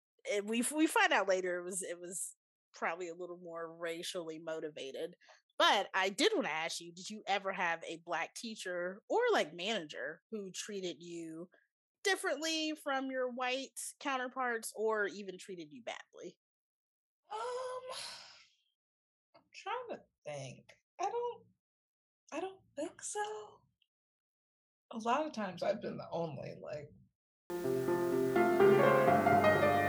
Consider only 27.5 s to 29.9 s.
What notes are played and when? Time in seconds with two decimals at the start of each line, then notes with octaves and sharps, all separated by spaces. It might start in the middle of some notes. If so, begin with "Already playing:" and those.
Already playing: F3
27.64 C3
27.88 F3
28.12 C3
28.36 A3 F4
28.60 C#2 G4
28.79 C#5
28.83 A3 C5
29.07 G1 F5
29.26 F5
29.32 G1
29.44 D#5
29.55 G1
29.62 D5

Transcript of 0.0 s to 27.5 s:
and we we find out later it was it was probably a little more racially motivated. But I did want to ask you, did you ever have a black teacher or like manager who treated you differently from your white counterparts or even treated you badly? Um I'm trying to think. I don't I don't think so. A lot of times I've been the only like